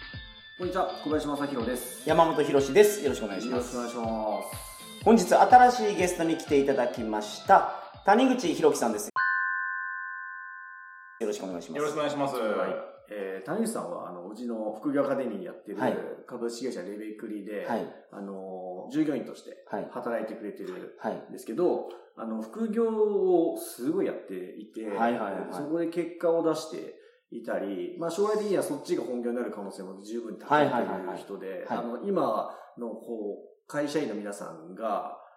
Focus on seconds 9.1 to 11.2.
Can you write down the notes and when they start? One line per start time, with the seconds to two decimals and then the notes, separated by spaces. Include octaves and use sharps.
9.16 C6 F#6 G6 A6